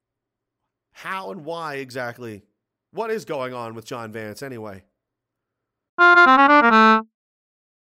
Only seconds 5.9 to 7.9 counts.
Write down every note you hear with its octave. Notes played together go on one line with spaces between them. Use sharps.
F4
F4
C4
C#4
D4
A#3
A3